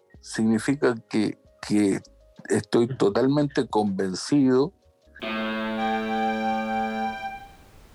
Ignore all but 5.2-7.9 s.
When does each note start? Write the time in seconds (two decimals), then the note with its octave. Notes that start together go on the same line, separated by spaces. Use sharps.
5.23 A2
5.78 G5